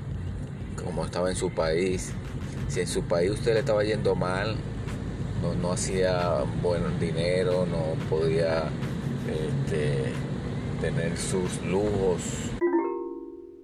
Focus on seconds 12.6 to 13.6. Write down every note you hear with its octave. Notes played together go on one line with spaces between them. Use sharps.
F4
C#4
E4
G4
A#4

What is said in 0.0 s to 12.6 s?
como estaba en su país. Si en su país usted le estaba yendo mal, no, hacía buen dinero, no podía este, tener sus lujos,